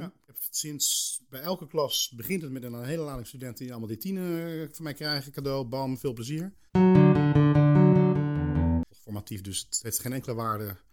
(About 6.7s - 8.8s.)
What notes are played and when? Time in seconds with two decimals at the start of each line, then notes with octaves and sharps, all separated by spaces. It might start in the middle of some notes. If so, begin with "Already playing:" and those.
6.75 F#3
6.95 D3
7.15 D3
7.35 D3
7.55 D3
7.75 F#3
7.95 D3
8.15 D3
8.35 E2
8.55 E2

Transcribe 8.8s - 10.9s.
Formatief, dus het heeft geen enkele waarde